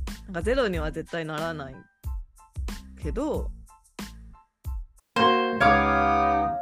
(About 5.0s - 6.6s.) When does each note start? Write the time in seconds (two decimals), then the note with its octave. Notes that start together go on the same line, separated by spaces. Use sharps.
5.16 A#3 F#4 C5
5.60 C#2 B3 D#4 G4 C#5 F5 D6